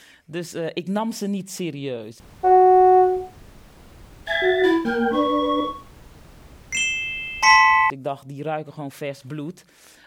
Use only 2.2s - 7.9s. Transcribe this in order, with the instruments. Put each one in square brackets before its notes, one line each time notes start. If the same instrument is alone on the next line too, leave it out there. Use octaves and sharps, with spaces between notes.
[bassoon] F#4
[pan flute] E5 [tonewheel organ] G#5 G#6 A6
[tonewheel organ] F#4 A6
[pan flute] E4
[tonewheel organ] A#3 G5 [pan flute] A#4
[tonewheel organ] D4 B4 [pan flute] C#6
[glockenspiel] C7 E7 G7
A5 C6 B6 C#7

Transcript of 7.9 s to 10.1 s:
Ik dacht, die ruiken gewoon vers bloed.